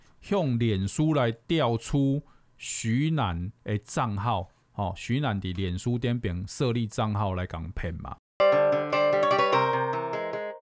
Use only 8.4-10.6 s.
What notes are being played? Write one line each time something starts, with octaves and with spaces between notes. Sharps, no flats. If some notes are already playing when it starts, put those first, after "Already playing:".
Already playing: G3 C5 D5
D3
D3
G3 C5 D5
G3
C#5
G3 D5
B4 C#5
C3 A#4 C5
C3
E3
G#3
G#3